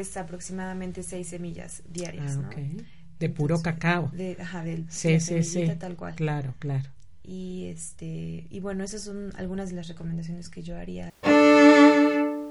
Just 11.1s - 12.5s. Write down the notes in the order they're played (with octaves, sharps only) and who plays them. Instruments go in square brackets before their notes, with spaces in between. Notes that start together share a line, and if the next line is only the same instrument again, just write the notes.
[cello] D4 A4